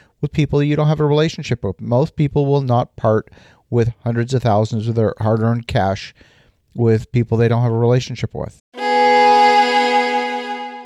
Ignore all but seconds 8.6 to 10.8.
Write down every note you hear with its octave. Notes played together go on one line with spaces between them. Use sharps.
B3 G#4